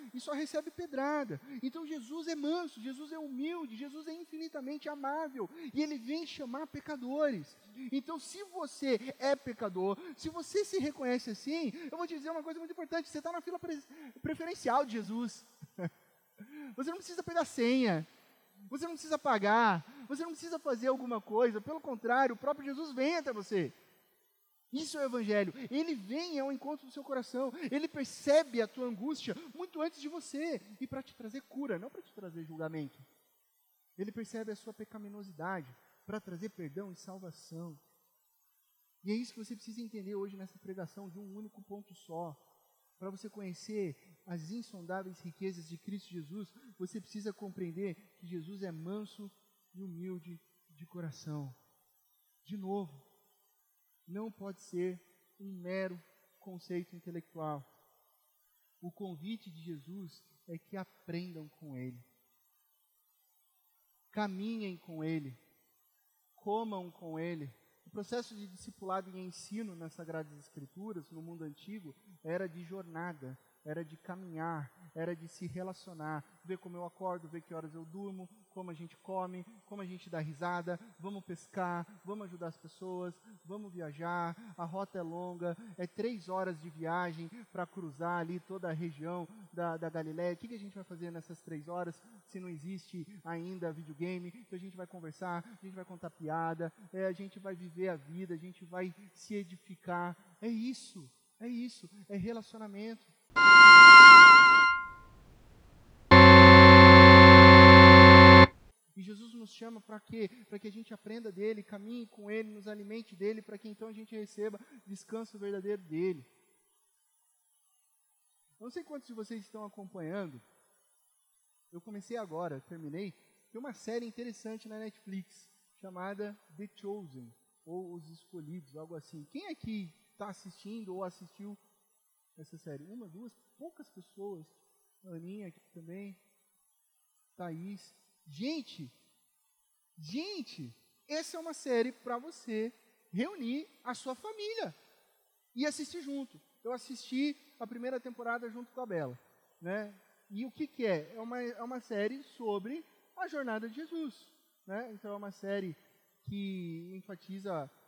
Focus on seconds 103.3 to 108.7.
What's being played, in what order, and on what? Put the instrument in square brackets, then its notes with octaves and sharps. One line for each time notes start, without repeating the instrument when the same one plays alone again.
[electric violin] C6 F6
[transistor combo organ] F#2 C4 C#5 A5 C6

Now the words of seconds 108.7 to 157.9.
E Jesus nos chama para quê? Para que a gente aprenda dele, caminhe com ele, nos alimente dele, para que então a gente receba descanso verdadeiro dele. Eu não sei quantos de vocês estão acompanhando. Eu comecei agora, terminei. Tem uma série interessante na Netflix chamada The Chosen, ou Os Escolhidos, algo assim. Quem aqui está assistindo ou assistiu essa série? Uma, duas, poucas pessoas. Aninha aqui também. Thaís. Gente, gente, essa é uma série para você reunir a sua família e assistir junto. Eu assisti a primeira temporada junto com a Bela, né? E o que, que é? É uma, é uma série sobre a jornada de Jesus, né? Então é uma série que enfatiza